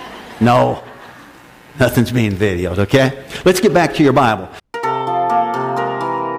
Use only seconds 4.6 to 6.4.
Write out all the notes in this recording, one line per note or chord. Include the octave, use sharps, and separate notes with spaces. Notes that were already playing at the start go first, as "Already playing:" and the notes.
A#4
C3 A4
F3
A#3
C3
G#3 A#4
E3